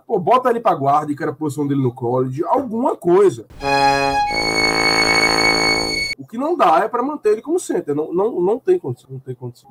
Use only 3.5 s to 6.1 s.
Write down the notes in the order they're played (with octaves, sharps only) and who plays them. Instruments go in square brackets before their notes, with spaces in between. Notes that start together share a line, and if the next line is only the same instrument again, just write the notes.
[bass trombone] C#3 [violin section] G#5
[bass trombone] A1 [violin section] C#7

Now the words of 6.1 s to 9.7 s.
O que não dá é pra manter ele como center. Não, não, não tem condição, não tem condição.